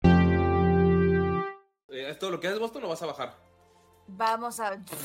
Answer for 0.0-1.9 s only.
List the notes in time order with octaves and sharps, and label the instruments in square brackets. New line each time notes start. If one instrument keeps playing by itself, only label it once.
[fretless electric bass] F2 [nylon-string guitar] C#3 F3 A3 [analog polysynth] G4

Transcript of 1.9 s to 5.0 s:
eh, ¿Es todo lo que haces Boston o vas a bajar? Vamos a.